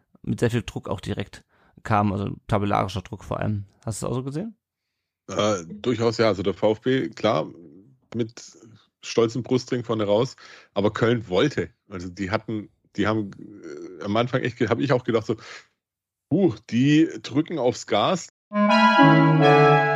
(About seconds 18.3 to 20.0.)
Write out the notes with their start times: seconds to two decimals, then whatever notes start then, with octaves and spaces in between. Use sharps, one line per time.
18.54 G#3
18.68 A3 G#5 B5 F6
18.98 D#3 C#4 E4
19.39 D3 E5 G#5